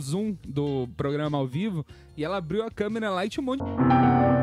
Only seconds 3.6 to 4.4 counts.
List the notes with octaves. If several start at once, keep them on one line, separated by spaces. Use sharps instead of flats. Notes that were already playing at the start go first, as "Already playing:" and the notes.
Already playing: F#1
E2 C3 E3
G5
F#1 F#5
D5
C3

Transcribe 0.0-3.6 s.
Zoom do programa ao vivo e ela abriu a câmera lá e tinha um monte